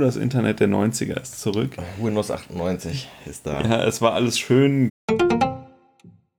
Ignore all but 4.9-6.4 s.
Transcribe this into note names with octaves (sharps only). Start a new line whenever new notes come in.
A3
F4
A#3
C4